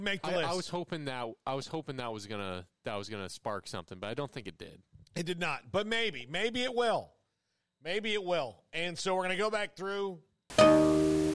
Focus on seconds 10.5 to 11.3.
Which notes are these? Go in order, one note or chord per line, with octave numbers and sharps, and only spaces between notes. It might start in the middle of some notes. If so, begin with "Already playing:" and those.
D#2 D#5